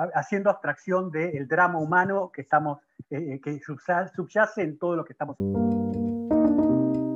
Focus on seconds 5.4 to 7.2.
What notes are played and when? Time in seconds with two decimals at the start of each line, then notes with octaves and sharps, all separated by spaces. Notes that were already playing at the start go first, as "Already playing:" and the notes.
Already playing: G2 G3
5.54 A#3
5.93 A#3
6.31 A#3 D#4
6.44 D4
6.58 D#4
6.69 C3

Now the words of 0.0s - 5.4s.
haciendo abstracción del drama humano que, estamos, eh, que subyace en todo lo que estamos